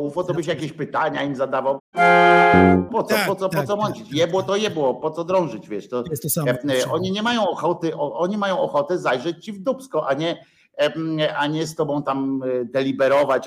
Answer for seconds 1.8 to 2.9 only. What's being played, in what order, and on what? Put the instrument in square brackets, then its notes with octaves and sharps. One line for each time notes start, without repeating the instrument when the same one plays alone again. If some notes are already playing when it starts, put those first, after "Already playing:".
[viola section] F3 G5 [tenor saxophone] G#4 [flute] F5
[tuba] F#2